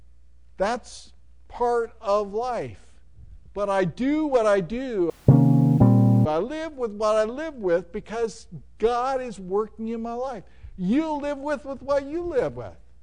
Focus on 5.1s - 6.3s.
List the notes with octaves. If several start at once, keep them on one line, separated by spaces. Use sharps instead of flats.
C3 D#3 A#3 C#4
A#2 G3 C4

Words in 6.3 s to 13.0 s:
I live with what I live with because God is working in my life you live with with what you live with.